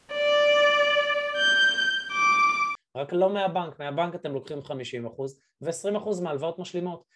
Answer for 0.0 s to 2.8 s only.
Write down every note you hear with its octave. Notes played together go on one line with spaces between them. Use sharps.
D5
G6
D6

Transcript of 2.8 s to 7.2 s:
רק לא מהבנק, מהבנק אתם לוקחים 50 אחוז, ו-20 אחוז מהלוואות משלימות.